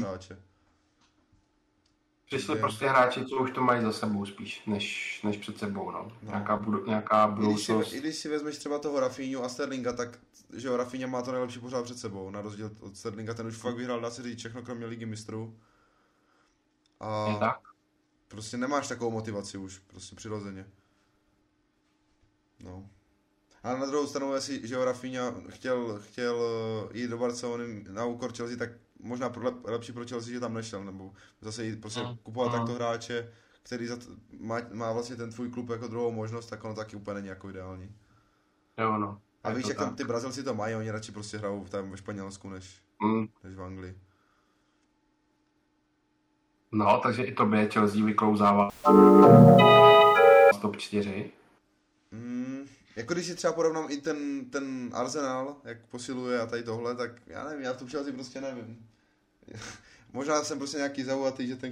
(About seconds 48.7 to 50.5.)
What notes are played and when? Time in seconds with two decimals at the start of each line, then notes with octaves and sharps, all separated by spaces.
48.86 G3 B3 D4 F4 G#4 A4
49.24 B2 D#3 F#3 G3 A#3 B3
49.59 G#4 E5 G#5 B5 D#6
50.16 A4 A#4 C#5 G5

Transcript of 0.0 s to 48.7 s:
hráče. Přišli je... prostě hráči, co už to mají za sebou spíš, než, než před sebou, no. no. Nějaká, budu, nějaká budoucnost. I když, si, I když si vezmeš třeba toho Rafinhu a Sterlinga, tak že jo, Rafinha má to nejlepší pořád před sebou, na rozdíl od Sterlinga, ten už fakt vyhrál, dá se říct, všechno kromě ligy mistrů. A je tak? prostě nemáš takovou motivaci už, prostě přirozeně. No. A na druhou stranu, jestli, že jo, Rafinha chtěl, chtěl eh, jít do Barcelony na úkor Chelsea, tak možná pro, lepší pro Chelsea, že tam nešel, nebo zase jít prostě mm. kupovat mm. takto hráče, který za, má, má vlastně ten tvůj klub jako druhou možnost, tak ono taky úplně není jako ideální. Jo, no. A víš, jak tam ty Brazilci to mají, oni radši prostě hrajou tam ve Španělsku, než, mm. než v Anglii. No, takže i tobě Chelsea vyklouzává